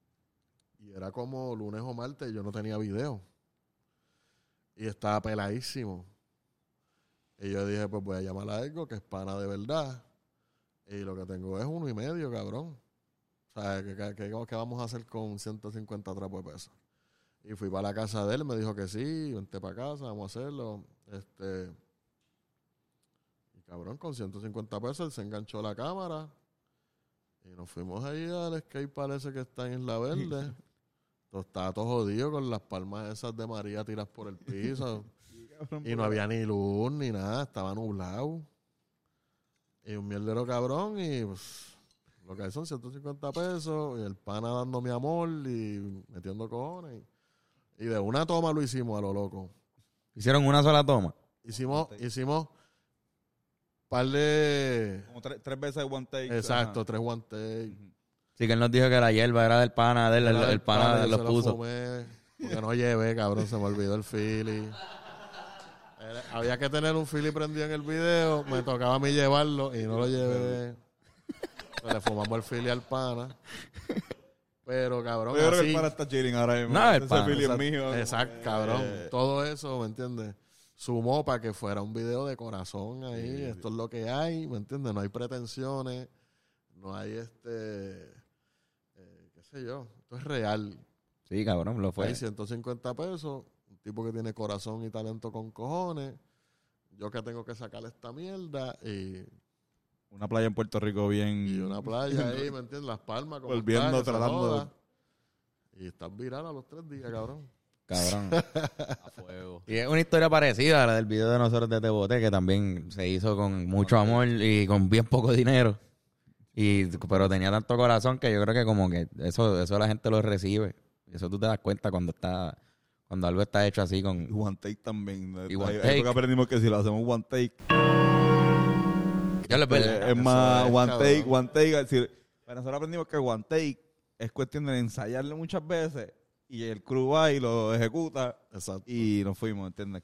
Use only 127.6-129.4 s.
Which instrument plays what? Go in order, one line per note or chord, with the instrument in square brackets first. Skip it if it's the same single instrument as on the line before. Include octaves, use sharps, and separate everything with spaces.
[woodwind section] C3 D#3 [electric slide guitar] E3 G3 D4 [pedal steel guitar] F#3 C#5 [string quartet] A#4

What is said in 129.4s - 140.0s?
Ya lo eh, es más one cabrón. take, one take. Es decir, nosotros aprendimos que one take es cuestión de ensayarlo muchas veces y el crew va y lo ejecuta Exacto. y nos fuimos, ¿entiendes?